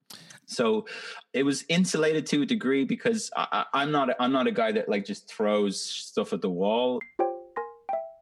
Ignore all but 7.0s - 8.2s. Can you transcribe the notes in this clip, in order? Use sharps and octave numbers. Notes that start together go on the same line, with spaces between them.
C7
F4 G4 C5 C#5 G5
A#4 G#5 C6 A#6
E5 G5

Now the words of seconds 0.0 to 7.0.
So it was insulated to a degree because I, I, I'm not I'm not a guy that like just throws stuff at the wall.